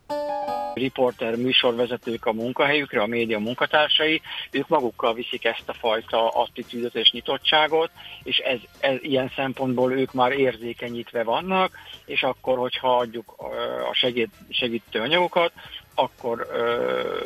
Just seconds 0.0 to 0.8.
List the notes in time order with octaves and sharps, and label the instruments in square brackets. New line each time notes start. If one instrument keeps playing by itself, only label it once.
[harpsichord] D4 [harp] A5
[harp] G#5
G5
[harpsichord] B3 [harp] G#5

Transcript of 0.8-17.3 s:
riporter, műsorvezetők a munkahelyükre, a média munkatársai, ők magukkal viszik ezt a fajta attitűdöt és nyitottságot, és ez, ez ilyen szempontból ők már érzékenyítve vannak, és akkor, hogyha adjuk a segít, segítő anyagokat, akkor